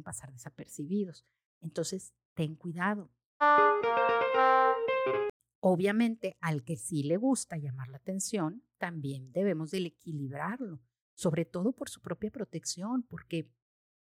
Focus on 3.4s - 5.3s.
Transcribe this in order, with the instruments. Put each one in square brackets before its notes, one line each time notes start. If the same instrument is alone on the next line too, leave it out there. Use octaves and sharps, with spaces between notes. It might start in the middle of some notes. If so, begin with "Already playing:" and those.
Already playing: [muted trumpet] D4
[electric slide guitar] G#4
[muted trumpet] A#3 [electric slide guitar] A#4
[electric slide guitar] C5
A#4
C5
[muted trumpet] C4 [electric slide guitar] A#4
[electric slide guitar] C5
G4
G#4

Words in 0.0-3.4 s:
pasar desapercibidos. Entonces, ten cuidado.